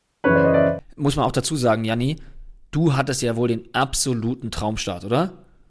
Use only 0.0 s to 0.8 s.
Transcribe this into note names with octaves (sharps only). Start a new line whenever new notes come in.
F#2 C#3 E3 B4 C#5
C5 D5
C#5 D#5
D5 E5